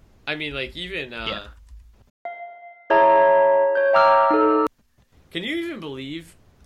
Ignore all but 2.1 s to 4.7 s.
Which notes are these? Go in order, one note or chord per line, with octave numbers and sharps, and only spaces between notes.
F5
E4 G#4 C#5 E5 A5 A#5
C#5 G6
E5 G5 A#5 D6 E6 F6
D#4 A4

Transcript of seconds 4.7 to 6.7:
Can you even believe?